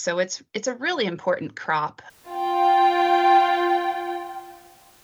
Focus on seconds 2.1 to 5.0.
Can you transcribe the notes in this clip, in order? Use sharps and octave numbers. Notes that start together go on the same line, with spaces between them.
F4 G5